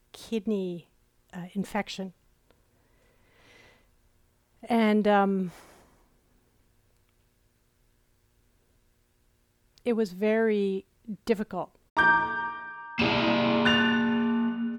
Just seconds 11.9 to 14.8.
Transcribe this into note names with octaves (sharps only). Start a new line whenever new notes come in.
A#5 D6 G6
C2 A#3 G#4 E7
F#6 A6 F7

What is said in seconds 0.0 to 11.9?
kidney uh, infection. And um, it was very difficult